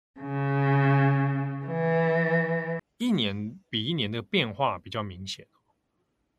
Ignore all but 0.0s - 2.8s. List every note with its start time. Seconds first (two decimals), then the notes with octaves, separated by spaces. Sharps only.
0.20 C#3
1.65 E3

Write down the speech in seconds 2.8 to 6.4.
一年比一年的变化比较明显。